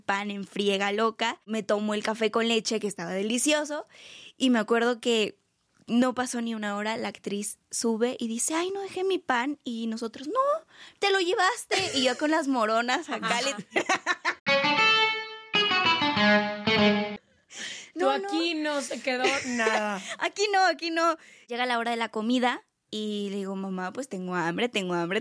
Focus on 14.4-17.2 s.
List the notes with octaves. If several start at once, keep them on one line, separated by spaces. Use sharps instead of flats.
C#4
D4
A4
G#4
F#4
E4
D4
G#3
A3
G#3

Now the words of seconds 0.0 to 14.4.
pan en friega loca, me tomo el café con leche que estaba delicioso y me acuerdo que no pasó ni una hora, la actriz sube y dice, ay, no dejé mi pan y nosotros, no, te lo llevaste y yo con las moronas acá le...